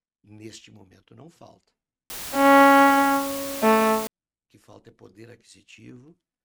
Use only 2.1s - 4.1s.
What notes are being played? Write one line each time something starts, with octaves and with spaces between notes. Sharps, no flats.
C#4
A3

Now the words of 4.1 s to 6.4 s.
O que falta é poder aquisitivo